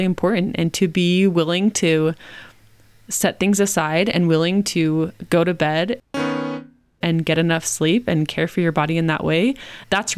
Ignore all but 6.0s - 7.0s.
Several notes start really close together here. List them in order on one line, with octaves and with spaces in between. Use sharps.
C#4 D#3 B3